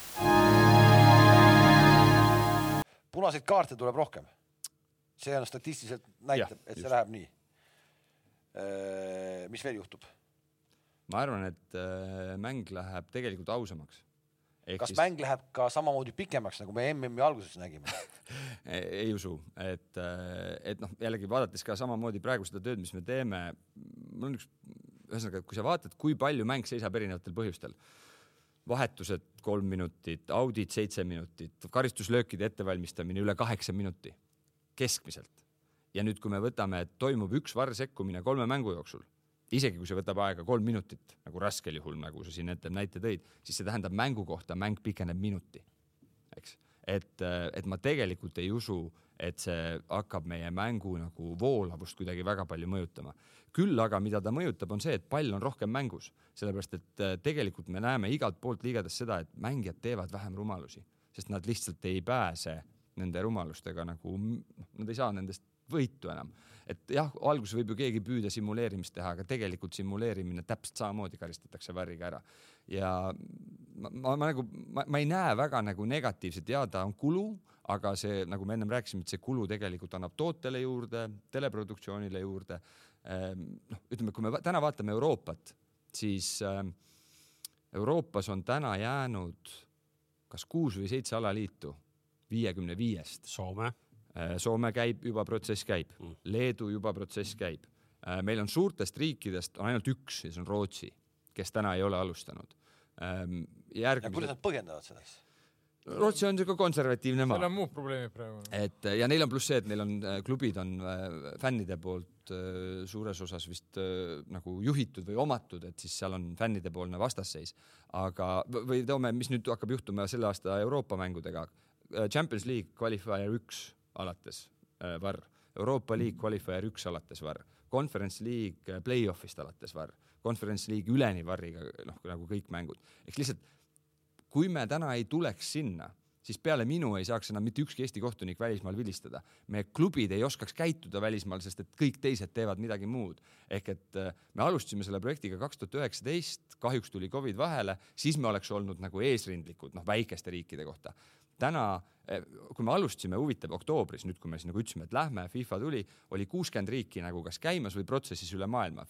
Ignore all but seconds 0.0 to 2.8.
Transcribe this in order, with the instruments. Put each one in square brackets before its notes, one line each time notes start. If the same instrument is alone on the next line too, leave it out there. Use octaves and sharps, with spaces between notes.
[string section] A1 G#2 D3 D#4 F4 G#5